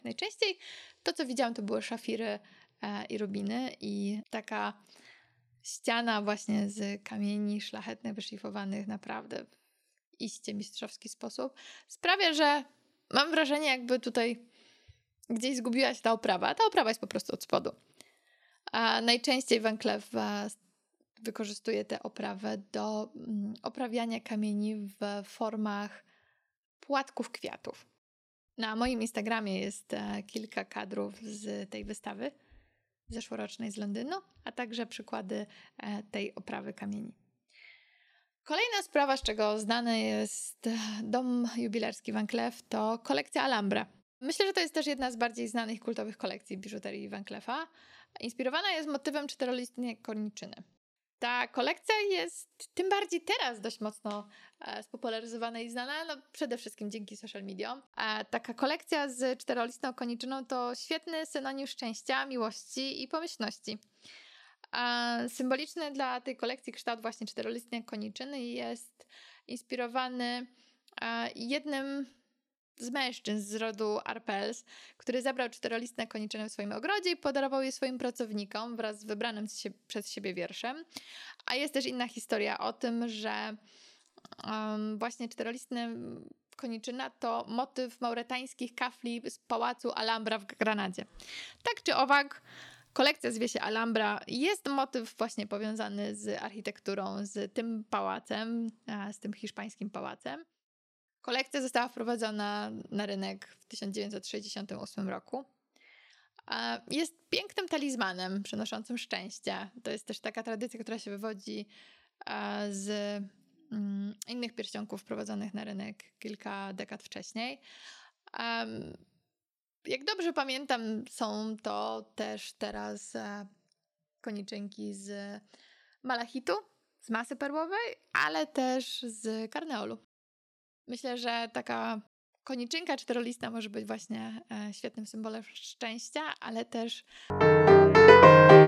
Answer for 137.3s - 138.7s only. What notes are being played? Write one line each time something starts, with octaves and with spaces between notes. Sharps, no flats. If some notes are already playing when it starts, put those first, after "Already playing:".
Already playing: F#1
D#3 A4
F#2 G4
F#1 A4
B4
D#3 C5
D#3 G4